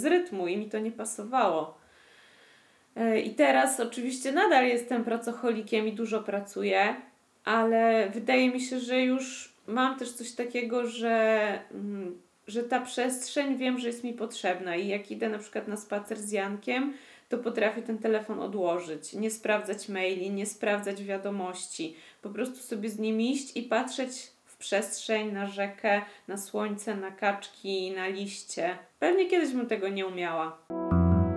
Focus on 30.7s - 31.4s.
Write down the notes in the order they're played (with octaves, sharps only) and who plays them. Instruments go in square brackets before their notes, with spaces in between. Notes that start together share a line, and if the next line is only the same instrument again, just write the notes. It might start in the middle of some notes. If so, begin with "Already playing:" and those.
Already playing: [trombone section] F#3 B3 E4
[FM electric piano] F2
G2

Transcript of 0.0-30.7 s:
z rytmu i mi to nie pasowało. E, I teraz oczywiście nadal jestem pracocholikiem i dużo pracuję, ale wydaje mi się, że już mam też coś takiego, że, mm, że ta przestrzeń wiem, że jest mi potrzebna i jak idę na przykład na spacer z Jankiem, to potrafię ten telefon odłożyć, nie sprawdzać maili, nie sprawdzać wiadomości, po prostu sobie z nim iść i patrzeć przestrzeń, na rzekę, na słońce, na kaczki, na liście. Pewnie kiedyś bym tego nie umiała.